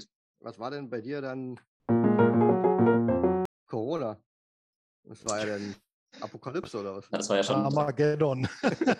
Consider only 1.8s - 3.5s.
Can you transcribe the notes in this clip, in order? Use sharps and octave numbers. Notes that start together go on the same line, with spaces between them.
A#2
G#3
A#2 A#4
A#2
G#4
F#3
F#3 G#4
A#2
A#4
A#2
F2 C5
F#3